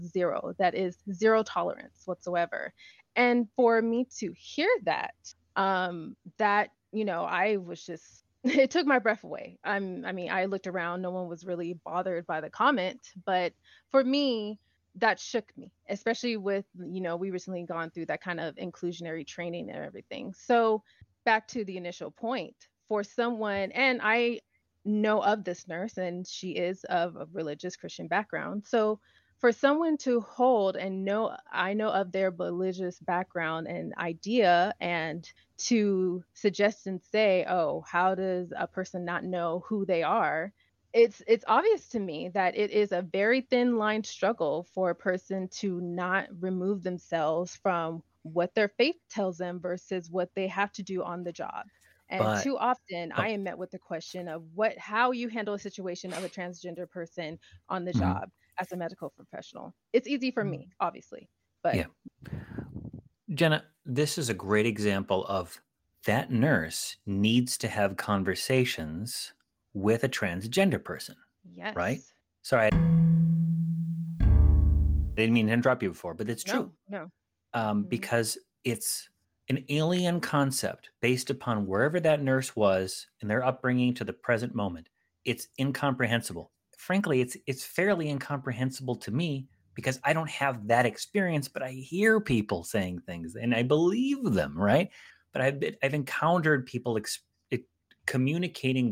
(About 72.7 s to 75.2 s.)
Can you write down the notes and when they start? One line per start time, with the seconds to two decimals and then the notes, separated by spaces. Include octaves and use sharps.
72.72 E3 F3
74.20 G#1 D2